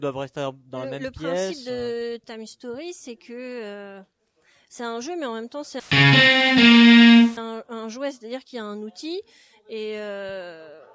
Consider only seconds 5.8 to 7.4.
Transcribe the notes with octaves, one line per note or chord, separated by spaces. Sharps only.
C#3
C4
A#3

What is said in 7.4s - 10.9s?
un, un jouet, c'est-à-dire qu'il y a un outil et euh,